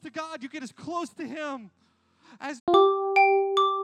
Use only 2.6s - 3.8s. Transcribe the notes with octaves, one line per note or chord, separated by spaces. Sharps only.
F4
G4 D6
G5
D6